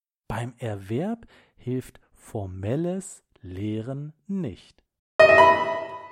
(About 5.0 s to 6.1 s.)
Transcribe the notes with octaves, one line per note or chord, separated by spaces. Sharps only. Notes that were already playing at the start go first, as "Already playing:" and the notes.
D#5
E5
B5